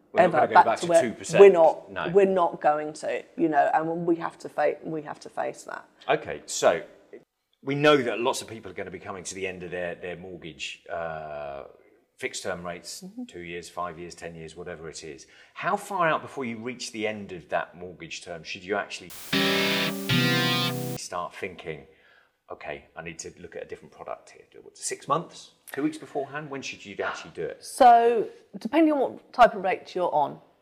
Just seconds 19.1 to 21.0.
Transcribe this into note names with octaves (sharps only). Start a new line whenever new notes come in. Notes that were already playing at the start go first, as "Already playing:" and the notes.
E3 G3 C#4 D#4 G4
C3 E3 F3 B3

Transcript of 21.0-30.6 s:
start thinking, okay, I need to look at a different product here? Do it Six months? Two weeks beforehand? When should you actually do it? So, depending on what type of rate you're on.